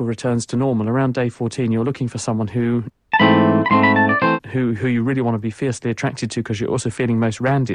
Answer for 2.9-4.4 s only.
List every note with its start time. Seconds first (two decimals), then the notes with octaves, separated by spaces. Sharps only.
3.13 A5
3.20 G#2 E3 A3 C4 B5
3.66 B5
3.71 G#2 E3 A3 C4 C6
3.83 B5
3.96 A5
4.09 D5
4.22 E3 A3 C4 C5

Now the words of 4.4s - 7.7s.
who, who you really want to be fiercely attracted to because you're also feeling most randy